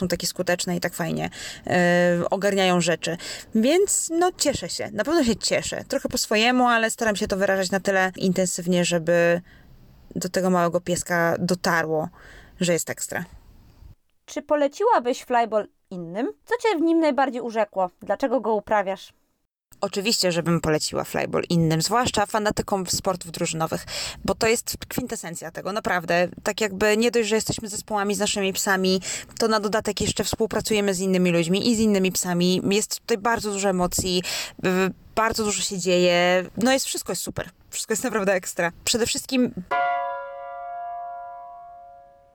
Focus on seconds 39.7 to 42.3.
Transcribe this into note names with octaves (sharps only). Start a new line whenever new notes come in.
C#5 F5 B5 D6